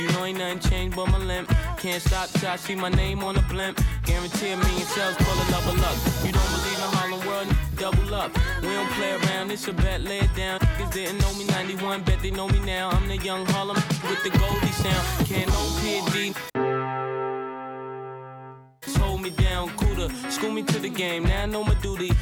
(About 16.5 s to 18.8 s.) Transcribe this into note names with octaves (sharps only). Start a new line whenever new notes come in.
C3 A4